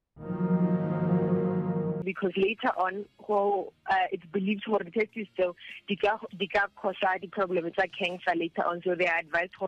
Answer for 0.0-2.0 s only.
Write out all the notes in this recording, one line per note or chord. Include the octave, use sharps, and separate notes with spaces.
G#2 D#3 F3 F#3 A#3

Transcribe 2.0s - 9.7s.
because later on, who uh, it's believed for the testes so dika cause the problem it's like cancer later on, so they are advised for